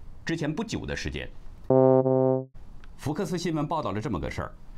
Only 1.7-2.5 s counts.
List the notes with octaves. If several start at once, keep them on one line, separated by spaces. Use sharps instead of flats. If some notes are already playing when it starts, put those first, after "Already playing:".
Already playing: C3
C3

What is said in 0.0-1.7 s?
之前不久的时间，